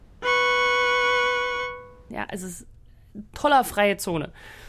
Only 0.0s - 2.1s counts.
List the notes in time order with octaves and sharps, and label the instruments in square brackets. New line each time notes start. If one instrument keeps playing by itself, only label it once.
[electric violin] B4 C#6